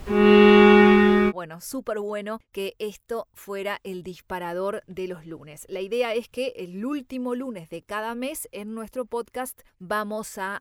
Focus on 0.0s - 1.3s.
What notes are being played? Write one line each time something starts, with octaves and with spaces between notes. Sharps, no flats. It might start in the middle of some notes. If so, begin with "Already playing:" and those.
G#3 F#4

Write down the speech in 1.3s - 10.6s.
bueno, súper bueno que esto fuera el disparador de los lunes. La idea es que el último lunes de cada mes en nuestro podcast vamos a